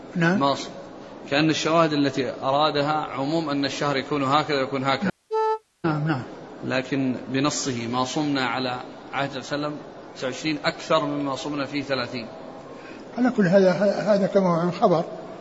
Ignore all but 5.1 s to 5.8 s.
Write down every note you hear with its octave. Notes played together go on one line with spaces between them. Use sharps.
A4